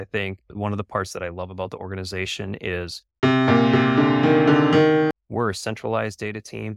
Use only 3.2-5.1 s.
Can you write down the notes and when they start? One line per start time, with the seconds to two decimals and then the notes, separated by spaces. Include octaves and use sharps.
3.23 C3
3.48 A#2
3.73 C3
3.98 D3
4.23 D#3
4.47 D3
4.73 D#3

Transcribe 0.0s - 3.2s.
I think one of the parts that I love about the organization is